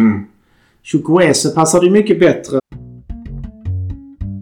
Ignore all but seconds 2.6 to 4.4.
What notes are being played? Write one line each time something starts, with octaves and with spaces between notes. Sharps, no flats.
B1
A#3
F#1
A3
F#2
C#4
G2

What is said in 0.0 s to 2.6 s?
Mm. Chukwueze passade ju mycket bättre